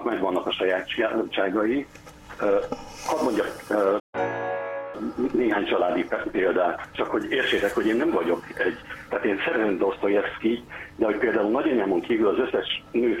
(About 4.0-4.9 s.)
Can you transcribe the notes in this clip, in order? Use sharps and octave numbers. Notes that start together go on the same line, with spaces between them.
A#1 E4 A#4 C#5 F#5 G#5